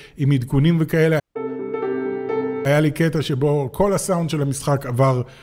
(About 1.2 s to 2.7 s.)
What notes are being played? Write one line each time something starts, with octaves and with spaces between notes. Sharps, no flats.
C3 A4
G3
A4
C3 G4
G3
C3 A4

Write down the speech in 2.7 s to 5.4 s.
היה לי קטע שבו כל הסאונד של המשחק עבר